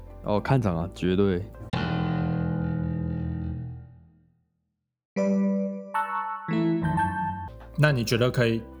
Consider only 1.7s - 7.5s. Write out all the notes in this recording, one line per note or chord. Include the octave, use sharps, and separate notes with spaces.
E1 D#2
G3 B4 D5
A5 A#5 C#6 E6 F#6
E3 A3 E4
A1 F2 D#3 A5 G6
F#2 A5 G6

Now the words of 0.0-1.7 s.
哦，看涨啊，绝对。